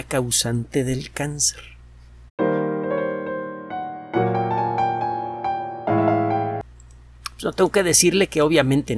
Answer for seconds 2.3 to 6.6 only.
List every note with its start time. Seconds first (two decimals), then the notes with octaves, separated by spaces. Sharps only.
2.39 D#3 G3 A#3 C5
2.83 C5
2.91 C#5
2.98 C5
3.26 C5
3.70 F#5
4.14 A#2 F#3 A#3 F#5
4.35 G5
4.51 A5
4.58 G#5
4.78 G5
5.01 G#5
5.44 G5
5.87 A2 E3 G#3 F5
5.98 E5
6.08 F5
6.30 G5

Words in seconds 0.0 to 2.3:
causante del cáncer.